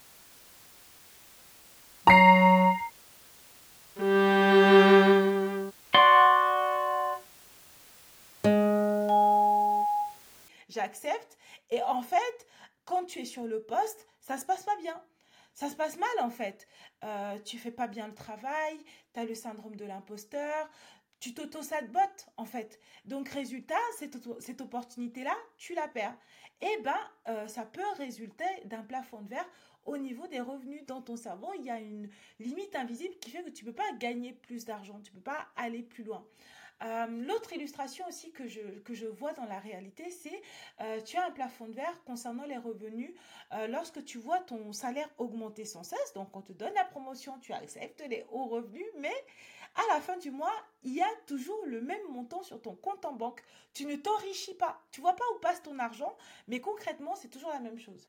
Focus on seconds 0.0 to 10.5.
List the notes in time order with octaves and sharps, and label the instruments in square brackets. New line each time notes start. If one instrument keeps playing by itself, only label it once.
[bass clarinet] F#3 [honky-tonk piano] A#5 C7
[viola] G3 G4
[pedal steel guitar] F#4 D5 F#5 C6
[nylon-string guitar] G#3
[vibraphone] G#5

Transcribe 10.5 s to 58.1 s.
j'accepte. Et en fait, quand tu es sur le poste, ça se passe pas bien. Ça se passe mal en fait. Euh, tu fais pas bien le travail, tu as le syndrome de l'imposteur, tu t'auto-sabotes en fait. Donc résultat, cette, opportunité-là, tu la perds. Eh ben, euh, ça peut résulter d'un plafond de verre au niveau des revenus dans ton cerveau. Il y a une limite invisible qui fait que tu ne peux pas gagner plus d'argent, tu ne peux pas aller plus loin. Euh, l'autre illustration aussi que je, que je vois dans la réalité, c'est euh, tu as un plafond de verre concernant les revenus. Euh, lorsque tu vois ton salaire augmenter sans cesse, donc on te donne la promotion, tu acceptes les hauts revenus, mais à la fin du mois, il y a toujours le même montant sur ton compte en banque. Tu ne t'enrichis pas. Tu vois pas où passe ton argent, mais concrètement, c'est toujours la même chose.